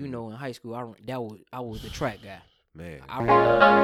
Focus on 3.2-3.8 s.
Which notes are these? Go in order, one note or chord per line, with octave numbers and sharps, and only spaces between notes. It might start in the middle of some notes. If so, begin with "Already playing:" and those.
Already playing: A#2
G#3 C#4 F4
A#2
G#3 C#4 F4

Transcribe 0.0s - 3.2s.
you Mhm. know, in high school, I that was I was the track guy. Man. I